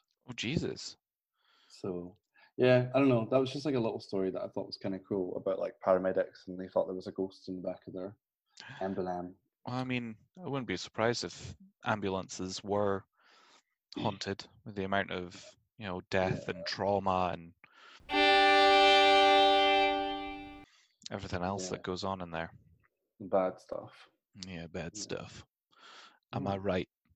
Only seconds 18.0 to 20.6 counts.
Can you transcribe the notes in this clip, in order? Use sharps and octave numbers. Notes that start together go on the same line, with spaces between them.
D4 G4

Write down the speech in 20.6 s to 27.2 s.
everything else Yeah. that goes on in there. Bad stuff. Yeah, bad Yeah. stuff. Am Yeah. I right,